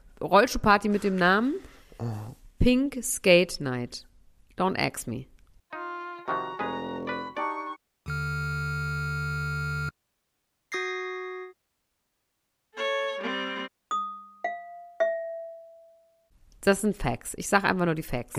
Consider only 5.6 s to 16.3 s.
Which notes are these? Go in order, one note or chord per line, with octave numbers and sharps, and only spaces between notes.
D#4 F4
C3 D#3 F3 F#4 A#5
F1 G#3 G#4 B4 A#5
B4 D5 B5
D4 D#4 G4 D5 C#6
D#2 D3 F6
F#4 D#6 G#6 A#6 C7
A4 C#5
G3 C4
D#6
F5
E5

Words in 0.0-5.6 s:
Rollschuhparty mit dem Namen Pink Skate Night. Don't ask me.